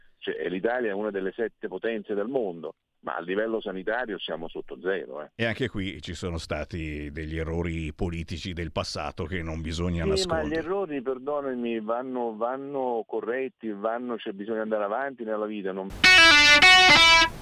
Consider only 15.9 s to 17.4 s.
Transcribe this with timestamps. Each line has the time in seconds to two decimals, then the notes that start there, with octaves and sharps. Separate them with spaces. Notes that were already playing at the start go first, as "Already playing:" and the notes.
16.05 F#4
16.18 E4
16.31 D4
16.63 F#4
16.90 D4
16.97 E4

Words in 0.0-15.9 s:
cioè, l'Italia è una delle sette potenze del mondo, ma a livello sanitario siamo sotto zero. Eh. E anche qui ci sono stati degli errori politici del passato che non bisogna sì, nascondere. Ma gli errori, perdonami, vanno, vanno corretti, vanno, cioè, bisogna andare avanti nella vita, non